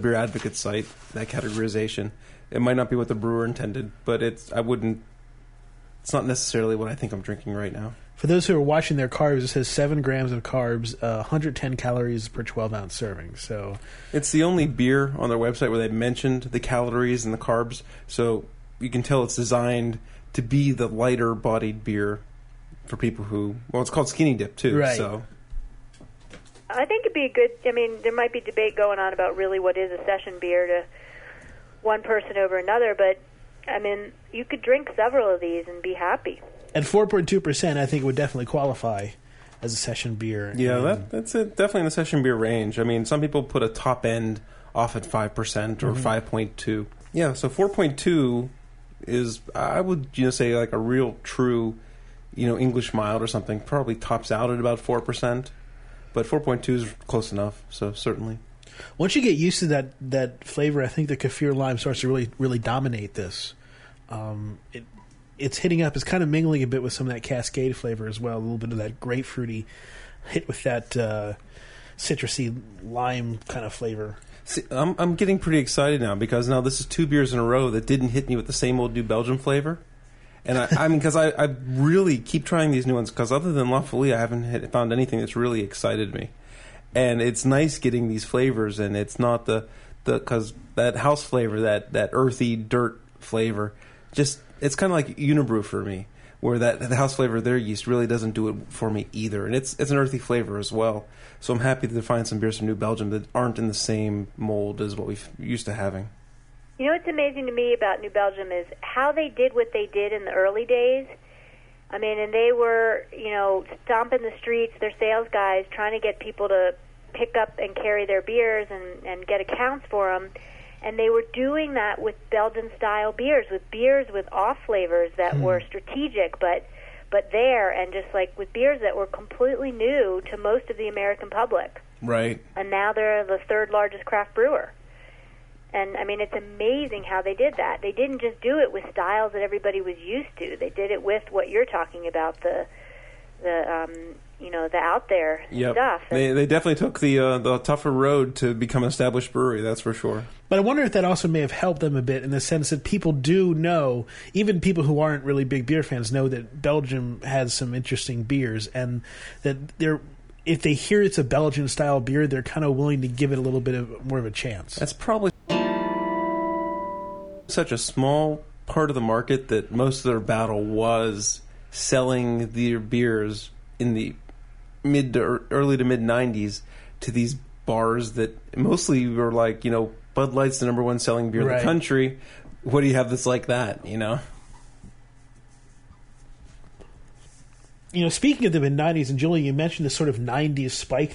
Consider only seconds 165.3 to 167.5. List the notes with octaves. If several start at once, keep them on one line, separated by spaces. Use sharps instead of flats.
F3 G3 A#3 D#4 E4 D5 A5 B5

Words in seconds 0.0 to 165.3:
Beer Advocate site, that categorization. It might not be what the brewer intended, but it's I wouldn't. It's not necessarily what I think I'm drinking right now. For those who are watching their carbs, it says seven grams of carbs, uh, 110 calories per 12 ounce serving. So It's the only beer on their website where they mentioned the calories and the carbs, so you can tell it's designed to be the lighter bodied beer for people who well, it's called skinny dip too. Right. So I think it'd be a good. I mean, there might be debate going on about really what is a session beer to one person over another, but I mean, you could drink several of these and be happy. at 4.2%, I think it would definitely qualify as a session beer. Yeah, that, that's it. Definitely in the session beer range. I mean, some people put a top end off at five percent or mm-hmm. point two. Yeah, so four point two is I would you know say like a real true you know English mild or something probably tops out at about four percent, but four point two is close enough. So certainly. Once you get used to that that flavor, I think the kaffir lime starts to really really dominate this. Um, it it's hitting up. It's kind of mingling a bit with some of that Cascade flavor as well. A little bit of that grapefruity hit with that uh, citrusy lime kind of flavor. See, I'm I'm getting pretty excited now because now this is two beers in a row that didn't hit me with the same old New Belgium flavor. And I, I mean, because I, I really keep trying these new ones. Because other than La Folie, I haven't hit, found anything that's really excited me. And it's nice getting these flavors, and it's not the the because that house flavor, that that earthy dirt flavor, just it's kind of like Unibroue for me, where that the house flavor of their yeast really doesn't do it for me either, and it's it's an earthy flavor as well. So I'm happy to find some beers from New Belgium that aren't in the same mold as what we've used to having. You know what's amazing to me about New Belgium is how they did what they did in the early days. I mean, and they were, you know, stomping the streets, their sales guys, trying to get people to pick up and carry their beers and, and get accounts for them. And they were doing that with Belgian style beers, with beers with off flavors that hmm. were strategic, but but there, and just like with beers that were completely new to most of the American public Right. and now they're the third largest craft brewer. And I mean, it's amazing how they did that. They didn't just do it with styles that everybody was used to. They did it with what you're talking about the the um, you know the out there Yep. stuff. They they definitely took the uh, the tougher road to become an established brewery. That's for sure. But I wonder if that also may have helped them a bit in the sense that people do know, even people who aren't really big beer fans know that Belgium has some interesting beers, and that they're if they hear it's a Belgian style beer, they're kind of willing to give it a little bit of more of a chance. That's probably